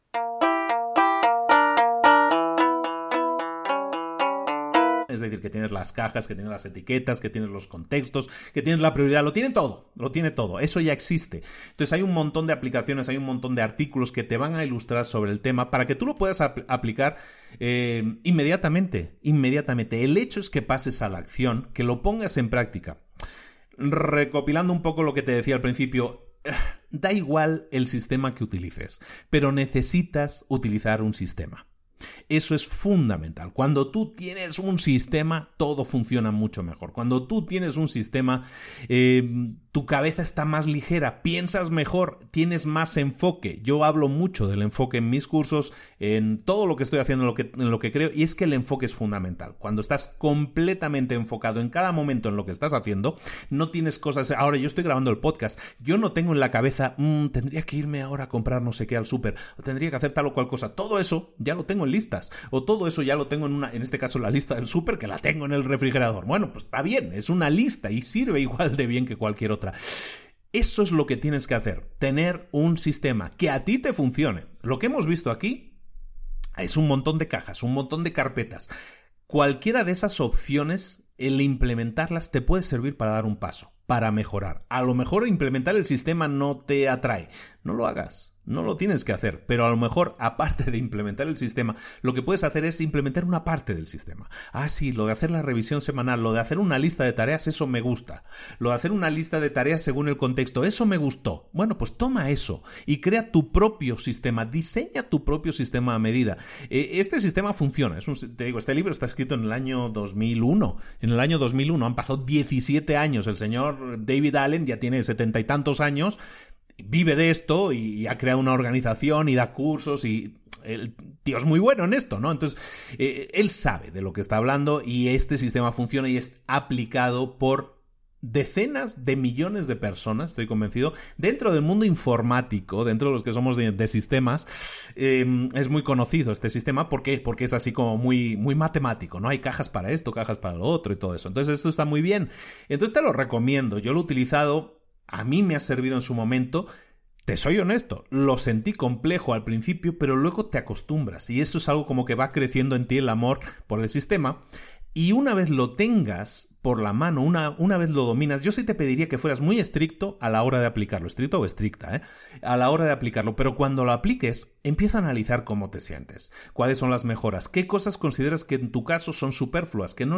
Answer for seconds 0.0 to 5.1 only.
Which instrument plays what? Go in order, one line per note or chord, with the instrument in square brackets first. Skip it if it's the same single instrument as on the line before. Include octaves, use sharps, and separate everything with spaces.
[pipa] A#3
E4 G4
A#3
E4 G4
A#3
D4 A#4
A#3
D4 A#4
E3
B3 E4
E3
B3 E4
E3
G3 C#4
E3
G3 C#4
D3
A#3 E4 B4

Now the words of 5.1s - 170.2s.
es decir, que tienes las cajas, que tienes las etiquetas, que tienes los contextos, que tienes la prioridad, lo tiene todo, lo tiene todo, eso ya existe. Entonces hay un montón de aplicaciones, hay un montón de artículos que te van a ilustrar sobre el tema para que tú lo puedas aplicar eh, inmediatamente, inmediatamente. El hecho es que pases a la acción, que lo pongas en práctica. Recopilando un poco lo que te decía al principio, da igual el sistema que utilices, pero necesitas utilizar un sistema. Eso es fundamental. Cuando tú tienes un sistema, todo funciona mucho mejor. Cuando tú tienes un sistema, eh, tu cabeza está más ligera, piensas mejor, tienes más enfoque. Yo hablo mucho del enfoque en mis cursos, en todo lo que estoy haciendo, en lo que, creo, y es que el enfoque es fundamental. Cuando estás completamente enfocado en cada momento en lo que estás haciendo, no tienes cosas. Ahora yo estoy grabando el podcast, yo no tengo en la cabeza, mm, tendría que irme ahora a comprar no sé qué al súper, o tendría que hacer tal o cual cosa. Todo eso ya lo tengo en listas, o todo eso ya lo tengo en una, en este caso la lista del súper, que la tengo en el refrigerador. Bueno, pues está bien, es una lista y sirve igual de bien que cualquier otra. Eso es lo que tienes que hacer, tener un sistema que a ti te funcione. Lo que hemos visto aquí es un montón de cajas, un montón de carpetas. Cualquiera de esas opciones, el implementarlas te puede servir para dar un paso, para mejorar. A lo mejor implementar el sistema no te atrae. No lo hagas. No lo tienes que hacer, pero a lo mejor, aparte de implementar el sistema, lo que puedes hacer es implementar una parte del sistema. Ah, sí, lo de hacer la revisión semanal, lo de hacer una lista de tareas, eso me gusta. Lo de hacer una lista de tareas según el contexto, eso me gustó. Bueno, pues toma eso y crea tu propio sistema, diseña tu propio sistema a medida. Eh, este sistema funciona. Es un, te digo, este libro está escrito en el año 2001. En el año 2001 han pasado 17 años. El señor David Allen ya tiene setenta y tantos años vive de esto y ha creado una organización y da cursos y el tío es muy bueno en esto, ¿no? Entonces, eh, él sabe de lo que está hablando y este sistema funciona y es aplicado por decenas de millones de personas, estoy convencido, dentro del mundo informático, dentro de los que somos de, sistemas, em, es muy conocido este sistema. ¿Por qué? Porque es así como muy, muy matemático, ¿no? Hay cajas para esto, cajas para lo otro y todo eso. Entonces, esto está muy bien. Entonces, te lo recomiendo. Yo lo he utilizado a mí me ha servido en su momento. Te soy honesto, lo sentí complejo al principio, pero luego te acostumbras y eso es algo como que va creciendo en ti el amor por el sistema. Y una vez lo tengas por la mano, una, una, vez lo dominas, yo sí te pediría que fueras muy estricto a la hora de aplicarlo, estricto o estricta, ¿eh? a la hora de aplicarlo, pero cuando lo apliques, empieza a analizar cómo te sientes, cuáles son las mejoras, qué cosas consideras que en tu caso son superfluas, que no